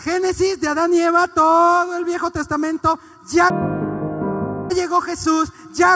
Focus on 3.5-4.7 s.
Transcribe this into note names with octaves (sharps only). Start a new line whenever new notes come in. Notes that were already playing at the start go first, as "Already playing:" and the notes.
Already playing: D#3 G3 F4
G#1
G#2
D#3
G3
G#1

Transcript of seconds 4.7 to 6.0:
llegó Jesús, ya